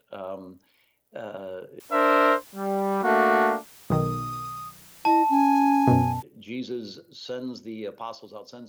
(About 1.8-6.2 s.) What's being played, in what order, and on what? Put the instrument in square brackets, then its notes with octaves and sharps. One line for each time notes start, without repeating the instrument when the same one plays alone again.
[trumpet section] D4 A#4 C5 E5
G3
A3 A#3 D4 F#4
[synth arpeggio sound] B1 D#3 [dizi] D#6
[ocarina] E4 [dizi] D#5 [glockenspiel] A5
[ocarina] C#4 [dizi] G#5
[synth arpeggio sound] F#2 B2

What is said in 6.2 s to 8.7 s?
Jesus sends the apostles out, sends